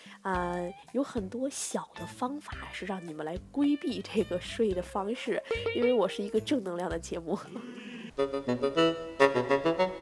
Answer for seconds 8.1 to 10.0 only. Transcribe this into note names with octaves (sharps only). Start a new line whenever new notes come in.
C#3
C#3
B2
C#3
E3
C#3
B2
C#3
E3
F#3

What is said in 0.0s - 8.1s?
啊，有很多小的方法是让你们来规避这个税的方式。因为我是一个正能量的节目，